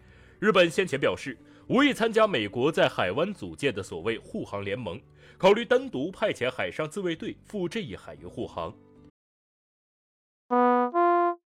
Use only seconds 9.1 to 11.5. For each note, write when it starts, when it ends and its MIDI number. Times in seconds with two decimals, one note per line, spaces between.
10.51 10.85 59
10.94 11.29 65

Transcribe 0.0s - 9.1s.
日本先前表示，无意参加美国在海湾组建的所谓护航联盟，考虑单独派遣海上自卫队赴这一海域护航。